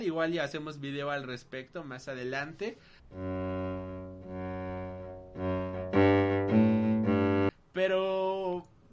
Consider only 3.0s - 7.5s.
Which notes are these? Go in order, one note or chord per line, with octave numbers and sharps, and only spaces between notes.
F#2
F#2
F#2
G2
A2
G2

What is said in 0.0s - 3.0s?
Igual ya hacemos video al respecto más adelante.